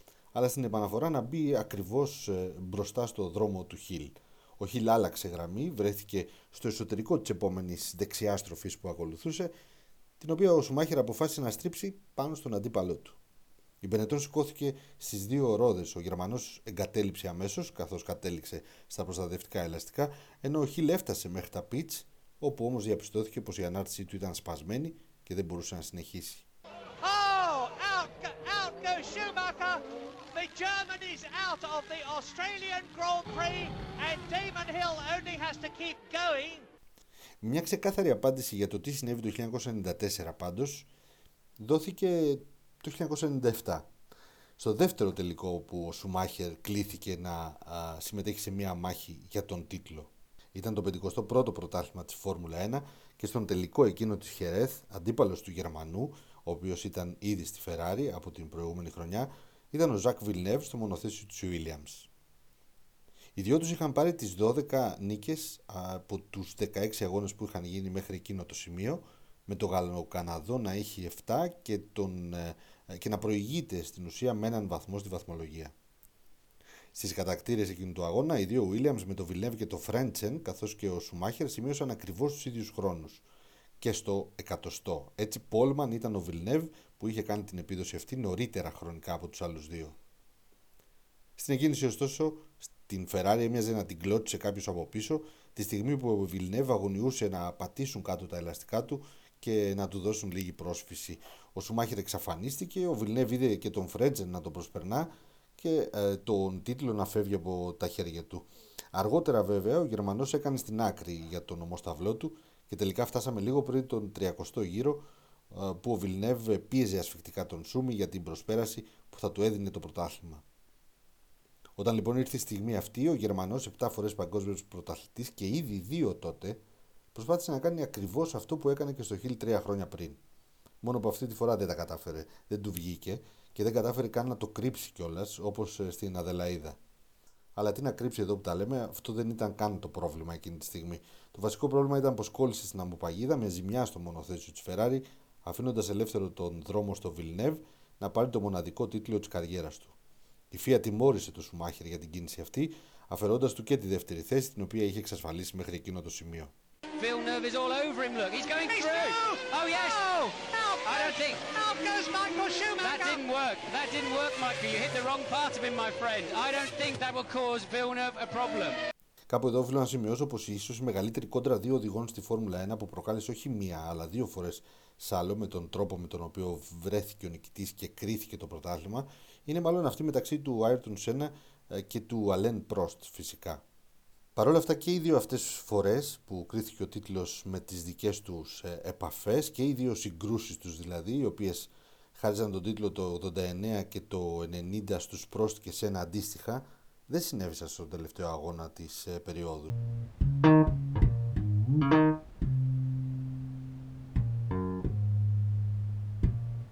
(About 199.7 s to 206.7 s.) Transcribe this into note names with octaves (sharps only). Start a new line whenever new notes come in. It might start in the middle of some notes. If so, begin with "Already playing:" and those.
Already playing: A#2
C#3
D#3
C#3
G#2
A#2
G#2
D#3
C#3
D#3
C3
A#2
F#2
G#2
A#2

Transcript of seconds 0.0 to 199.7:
αλλά στην επαναφορά να μπει ακριβώς ε, μπροστά στο δρόμο του Χιλ. Ο Χιλ άλλαξε γραμμή, βρέθηκε στο εσωτερικό της επόμενης δεξιάς στροφής που ακολουθούσε, την οποία ο Σουμάχερ αποφάσισε να στρίψει πάνω στον αντίπαλό του. Η Μπενετών σηκώθηκε στις δύο ρόδες. Ο Γερμανός εγκατέλειψε αμέσως, καθώς κατέληξε στα προστατευτικά ελαστικά, ενώ ο Χιλ έφτασε μέχρι τα πιτς, όπου όμως διαπιστώθηκε πως η ανάρτησή του ήταν σπασμένη και δεν μπορούσε να συνεχίσει. Oh, out, out goes Schumacher. The German is out of the Australian Grand Prix and Damon Hill only has to keep going. Μια ξεκάθαρη απάντηση για το τι συνέβη το 1994 πάντως δόθηκε το 1997. Στο δεύτερο τελικό που ο Σουμάχερ κλήθηκε να συμμετέχει σε μια μάχη για τον τίτλο. Ήταν το 51ο πρωτάθλημα της Φόρμουλα 1 και στον τελικό εκείνο της Χερέθ, αντίπαλος του Γερμανού, ο οποίος ήταν ήδη στη Φεράρι από την προηγούμενη χρονιά, ήταν ο Ζακ Βιλνεύ στο μονοθέσιο του Williams. Οι δυο τους είχαν πάρει τις 12 νίκες από τους 16 αγώνες που είχαν γίνει μέχρι εκείνο το σημείο με τον Γαλλοκαναδό να έχει 7 και, τον, ε, και να προηγείται στην ουσία με έναν βαθμό στη βαθμολογία. Στις κατακτήρες εκείνου του αγώνα, οι δύο Williams με τον Βιλνεύ και τον Φρέντσεν, καθώς και ο Σουμάχερ, σημείωσαν ακριβώς τους ίδιους χρόνους. Και στο εκατοστό. Έτσι, Πόλμαν ήταν ο Βιλνεύ που είχε κάνει την επίδοση αυτή νωρίτερα χρονικά από τους άλλους δύο. Στην εκκίνηση, ωστόσο, στην Ferrari έμοιαζε να την κλώτησε κάποιος από πίσω, τη στιγμή που ο Βιλνεύ αγωνιούσε να πατήσουν κάτω τα ελαστικά του και να του δώσουν λίγη πρόσφυση. Ο Σουμάχερ εξαφανίστηκε, ο Βιλνεύ είδε και τον Φρέτζεν να τον προσπερνά και ε, τον τίτλο να φεύγει από τα χέρια του. Αργότερα βέβαια ο Γερμανός έκανε στην άκρη για τον ομοσταυλό του και τελικά φτάσαμε λίγο πριν τον 30ο γύρο ε, που ο Βιλνεύ πίεζε ασφικτικά τον Σούμι για την προσπέραση που θα του έδινε το πρωτάθλημα. Όταν λοιπόν ήρθε η στιγμή αυτή, ο Γερμανός 7 φορές παγκόσμιος πρωταθλητής και ήδη δύο τότε, προσπάθησε να κάνει ακριβώς αυτό που έκανε και στο Χιλ τρία χρόνια πριν. Μόνο που αυτή τη φορά δεν τα κατάφερε, δεν του βγήκε και δεν κατάφερε καν να το κρύψει κιόλας, όπως ε, στην Αδελαίδα. Αλλά τι να κρύψει εδώ που τα λέμε, αυτό δεν ήταν καν το πρόβλημα εκείνη τη στιγμή. Το βασικό πρόβλημα ήταν πως κόλλησε στην Αμποπαγίδα με ζημιά στο μονοθέσιο της Ferrari, αφήνοντας ελεύθερο τον δρόμο στο Βιλνεύ να πάρει το μοναδικό τίτλο της καριέρας του. Η Φία τιμώρησε το Σουμάχερ για την κίνηση αυτή, αφαιρώντα του και τη δεύτερη θέση, την οποία είχε εξασφαλίσει μέχρι εκείνο το σημείο. Villeneuve is all over him. Look, he's going he's through. through. Oh yes. Oh, out I don't think. Out goes Michael Schumacher. That didn't work. That didn't work, Michael. You hit the wrong part of him, my friend. I don't think that will cause Villeneuve a problem. Κάπου εδώ οφείλω να σημειώσω πως ίσως η μεγαλύτερη κόντρα δύο οδηγών στη Φόρμουλα 1 που προκάλεσε όχι μία αλλά δύο φορές σάλο με τον τρόπο με τον οποίο βρέθηκε ο νικητής και κρίθηκε το πρωτάθλημα είναι μάλλον αυτή μεταξύ του Άιρτον Σένα και του Αλέν Πρόστ φυσικά. Παρ' όλα αυτά και οι δύο αυτές φορές που κρίθηκε ο τίτλος με τις δικές τους ε, επαφές και οι δύο συγκρούσεις τους δηλαδή, οι οποίες χάριζαν τον τίτλο το 89 και το 90 στους Πρόστ και Σένα αντίστοιχα, δεν συνέβησαν στον τελευταίο αγώνα της ε, περίοδου.